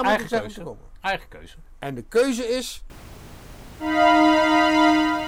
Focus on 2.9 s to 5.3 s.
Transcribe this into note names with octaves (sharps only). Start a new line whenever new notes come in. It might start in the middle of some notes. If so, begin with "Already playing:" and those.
D#4 F5 B5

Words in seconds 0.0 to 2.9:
moeten zeggen om te komen. Eigen keuze. En de keuze is